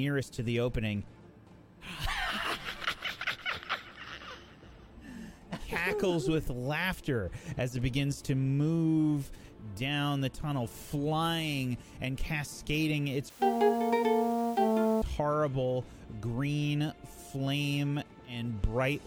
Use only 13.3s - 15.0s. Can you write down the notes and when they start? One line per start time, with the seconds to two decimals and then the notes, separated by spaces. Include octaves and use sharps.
13.42 A#3 G4
13.61 G#4
13.80 A4
13.92 A#4
13.99 A#3
14.05 A4
14.57 A3 G4
14.76 F4